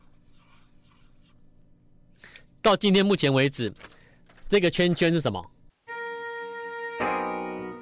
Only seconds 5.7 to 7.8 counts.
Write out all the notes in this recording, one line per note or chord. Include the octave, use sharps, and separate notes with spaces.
A#4
B1 B2 B3 C4 G#4 D5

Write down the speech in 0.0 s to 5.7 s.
到今天目前为止，这个圈圈是什么？